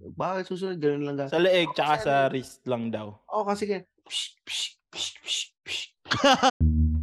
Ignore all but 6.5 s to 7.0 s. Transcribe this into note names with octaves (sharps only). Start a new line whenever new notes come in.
D#2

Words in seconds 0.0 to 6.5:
Bakit susunod ganun lang? Sa leeg, tsaka sa wrist lang daw. Oo, kasi. Psh, psh, psh, psh, psh.